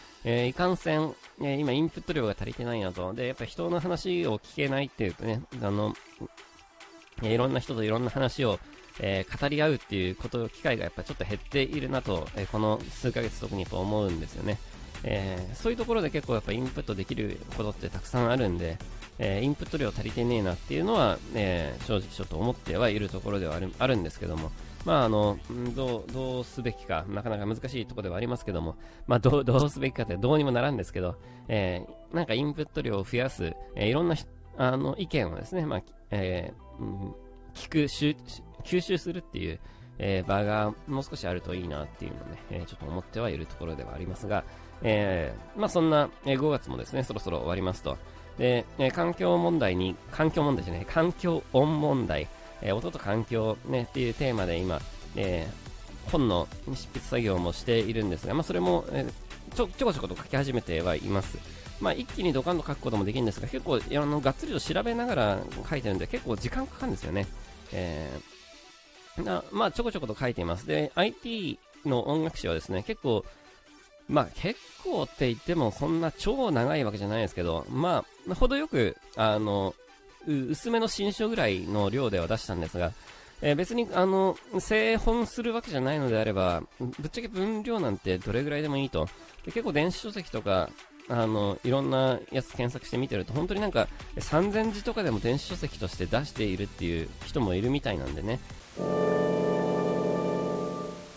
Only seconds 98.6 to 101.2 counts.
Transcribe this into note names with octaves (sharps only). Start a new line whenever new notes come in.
F#1 F3 G#3 B3 A4 D5